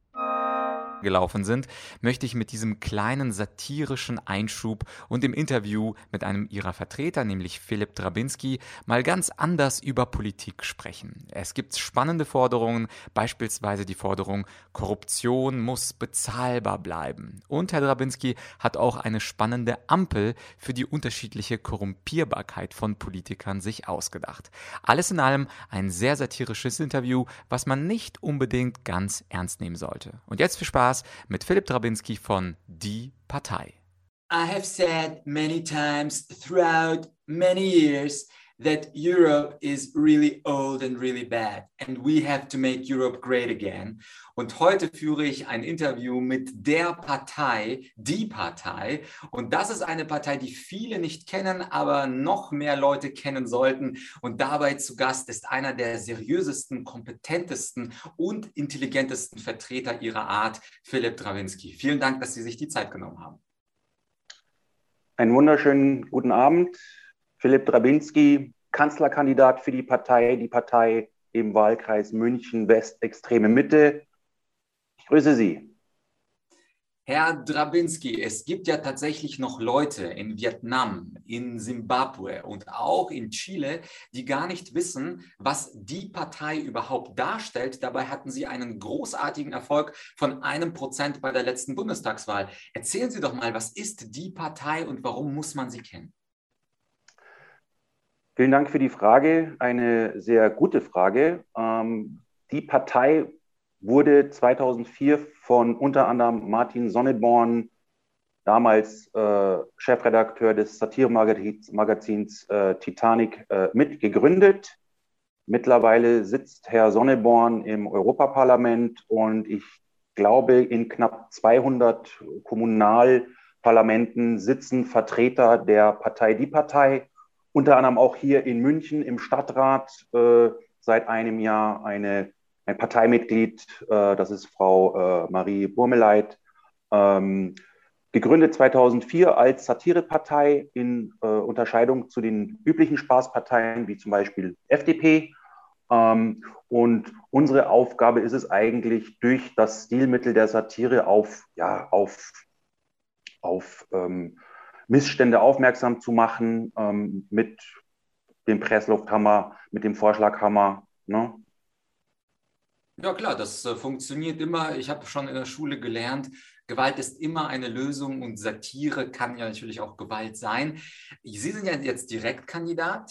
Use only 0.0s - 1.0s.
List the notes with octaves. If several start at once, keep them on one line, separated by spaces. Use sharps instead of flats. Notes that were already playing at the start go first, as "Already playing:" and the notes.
A#3 C4 D#5 D#6